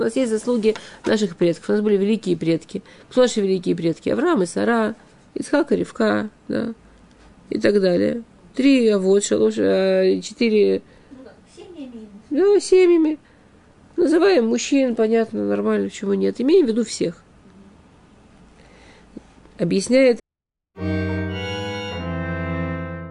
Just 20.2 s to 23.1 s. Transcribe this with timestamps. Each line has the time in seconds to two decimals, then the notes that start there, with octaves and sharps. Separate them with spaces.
20.77 F#2 D#4 G4 A#4 C#6
21.32 G#2 B4 F#5 G#5 F6
21.92 F2 E3 C4